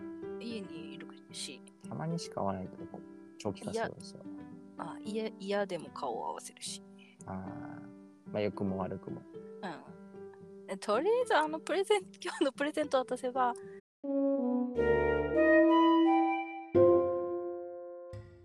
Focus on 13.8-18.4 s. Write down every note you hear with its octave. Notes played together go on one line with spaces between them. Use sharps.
C#4
B3
D2 A#4
E4 D#5
B5
G5
F4 C5